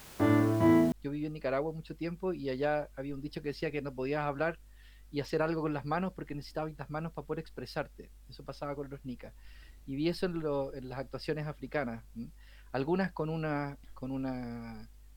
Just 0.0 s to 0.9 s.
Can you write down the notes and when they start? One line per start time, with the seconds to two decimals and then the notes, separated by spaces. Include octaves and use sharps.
0.20 A2 D4
0.40 A3
0.60 E2 E4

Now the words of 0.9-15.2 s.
Yo viví en Nicaragua mucho tiempo y allá había un dicho que decía que no podías hablar y hacer algo con las manos porque necesitabas las manos para poder expresarte. Eso pasaba con los nicas. Y vi eso en, las actuaciones africanas. Algunas con una, con una